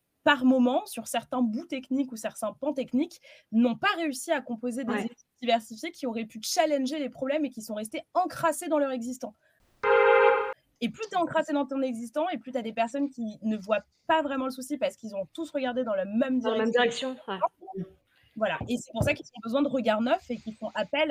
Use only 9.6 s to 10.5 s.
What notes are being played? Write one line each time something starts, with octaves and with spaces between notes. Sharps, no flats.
G#4 A#4 C5